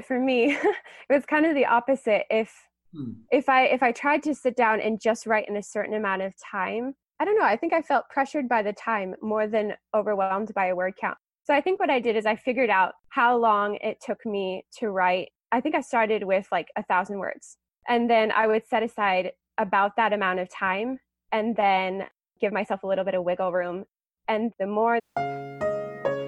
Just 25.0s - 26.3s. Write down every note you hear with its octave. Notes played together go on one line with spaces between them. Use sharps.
C#3 F5
G#3 D#5
C#3 C#5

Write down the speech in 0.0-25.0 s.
for me, it was kind of the opposite. If hmm. if I if I tried to sit down and just write in a certain amount of time, I don't know, I think I felt pressured by the time more than overwhelmed by a word count. So I think what I did is I figured out how long it took me to write. I think I started with like a thousand words. And then I would set aside about that amount of time and then give myself a little bit of wiggle room. And the more